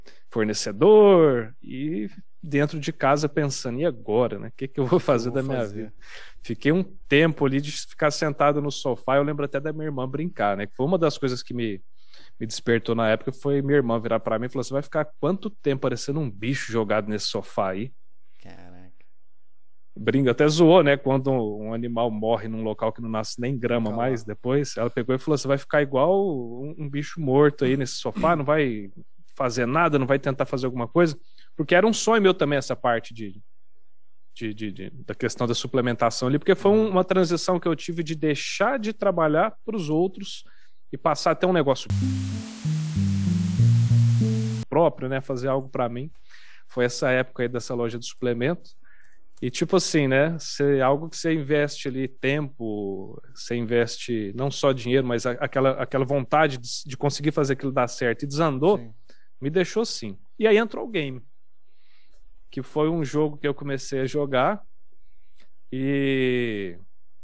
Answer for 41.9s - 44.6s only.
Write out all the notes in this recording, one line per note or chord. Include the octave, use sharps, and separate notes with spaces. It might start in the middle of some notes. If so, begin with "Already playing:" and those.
Already playing: G2
C4
A3
D#3
G2
F3
A#2
A#2
A3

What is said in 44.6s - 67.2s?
próprio, né? Fazer algo para mim. Foi essa época aí dessa loja de suplementos. E tipo assim, né? Você, algo que você investe ali tempo, você investe não só dinheiro, mas a, aquela, aquela vontade de, de, conseguir fazer aquilo dar certo e desandou, sim. me deixou sim. E aí entrou o game, que foi um jogo que eu comecei a jogar e